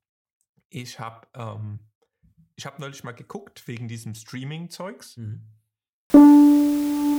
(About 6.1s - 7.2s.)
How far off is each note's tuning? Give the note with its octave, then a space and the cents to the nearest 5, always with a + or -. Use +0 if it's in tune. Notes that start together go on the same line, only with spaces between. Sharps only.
D4 -10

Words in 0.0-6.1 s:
Ich habe ähm, ich habe neulich mal geguckt wegen diesem Streaming-Zeugs, Mhm.